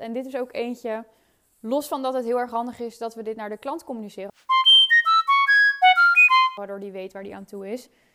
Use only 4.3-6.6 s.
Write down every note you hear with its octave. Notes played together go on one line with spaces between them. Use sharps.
C6
G7
A#6
E6
C#6
G#6
F#5
F6
D#7
C6